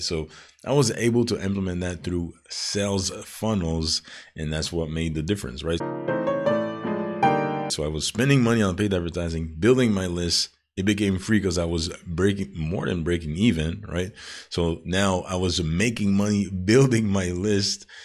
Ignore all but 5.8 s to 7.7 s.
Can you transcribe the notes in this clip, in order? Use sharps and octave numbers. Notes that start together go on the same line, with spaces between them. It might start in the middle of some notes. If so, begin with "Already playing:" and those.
Already playing: C#3 F3 A#3 D#4
E3 A3 C4 D#4 C5
C#5
A2 E3 A3 D5
A2 F3 G#3
D3 G3 A#3 D#4 G5